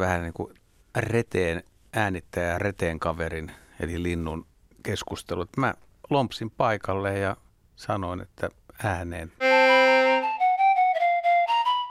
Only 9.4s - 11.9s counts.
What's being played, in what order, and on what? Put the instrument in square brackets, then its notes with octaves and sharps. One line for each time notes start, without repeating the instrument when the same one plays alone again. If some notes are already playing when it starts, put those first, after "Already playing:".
Already playing: [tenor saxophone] C4
[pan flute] A5
B5
A#5
A#5
A5
F#5
G5
F#5
E5
F5
F5
A#5
B5